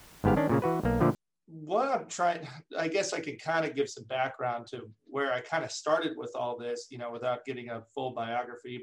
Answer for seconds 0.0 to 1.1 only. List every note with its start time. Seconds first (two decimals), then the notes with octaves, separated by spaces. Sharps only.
0.24 G1 G#2 B3 G4 F5
0.36 D#3 C#4 D4
0.49 A#2 C#3 A#3
0.62 E3 F#4 B4
0.83 B1 A#3
1.00 A#2 D3 F3 A3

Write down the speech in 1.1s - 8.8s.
what I'm trying, I guess I could kind of give some background to where I kind of started with all this, you know, without getting a full biography.